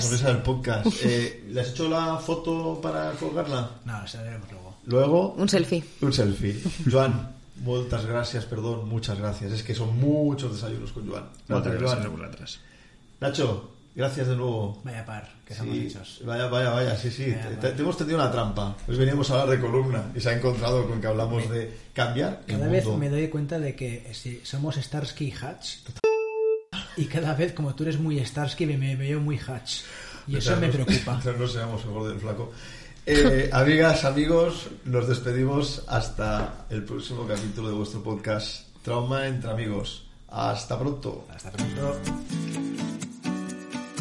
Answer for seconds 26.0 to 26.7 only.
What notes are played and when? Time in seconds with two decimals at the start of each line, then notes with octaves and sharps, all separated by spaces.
26.04 A4